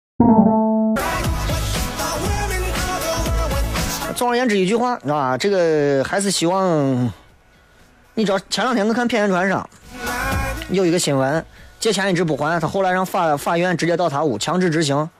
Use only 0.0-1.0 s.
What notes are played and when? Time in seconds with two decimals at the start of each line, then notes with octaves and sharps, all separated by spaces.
0.20 A#3
0.29 A3
0.38 G3
0.46 A3